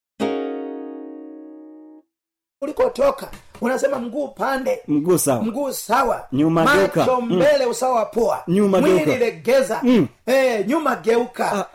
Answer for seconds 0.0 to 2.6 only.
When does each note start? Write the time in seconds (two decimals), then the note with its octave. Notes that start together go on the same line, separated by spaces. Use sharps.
0.20 C#4 D#4 F#4 G#4 A#4 F5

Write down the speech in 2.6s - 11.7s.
ulikotoka. Unasema mguu pande. Mguu sawa. Mguu sawa. Nyuma macho mbele Mm. mbele usawa wa pua Nyuma mwili geuka. legeza. Mm. e, nyuma geuka.